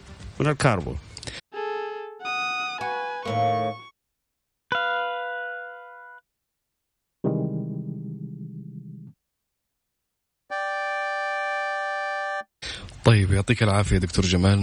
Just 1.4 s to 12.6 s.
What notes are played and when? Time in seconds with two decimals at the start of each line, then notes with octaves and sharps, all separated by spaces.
1.53 G#4 A4
2.22 F#5 D#6
2.81 F#4 B4 G#5
3.25 D#2 A2 A#3 C#6
4.72 B4 F5
7.24 C3 D#3 E3 G3 G#3
10.51 D5 G5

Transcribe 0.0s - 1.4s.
من الكربون.